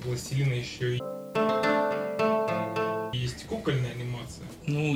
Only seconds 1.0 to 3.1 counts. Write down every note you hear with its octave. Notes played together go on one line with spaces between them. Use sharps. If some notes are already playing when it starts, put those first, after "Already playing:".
Already playing: D3 G3 C4
D3 G3 A3
C4
A3 D4
D3 G3
A3
A2 F3 A3
A3